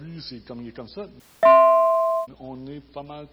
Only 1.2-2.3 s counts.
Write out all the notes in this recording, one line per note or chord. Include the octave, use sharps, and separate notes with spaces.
E5 C6